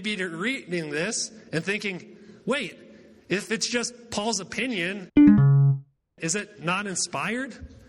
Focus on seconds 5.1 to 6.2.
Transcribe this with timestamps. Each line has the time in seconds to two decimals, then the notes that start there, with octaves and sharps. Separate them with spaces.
5.17 D4
5.27 G#3
5.38 C#3